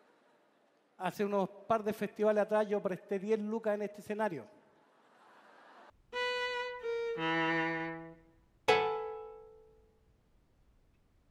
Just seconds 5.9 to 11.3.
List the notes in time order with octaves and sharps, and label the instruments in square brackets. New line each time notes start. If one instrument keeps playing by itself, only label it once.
[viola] B4
A#4
E3
[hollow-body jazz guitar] A4 B4 F#5 G#5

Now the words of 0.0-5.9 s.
Hace unos par de festivales atrás yo presté 10 lucas en este escenario.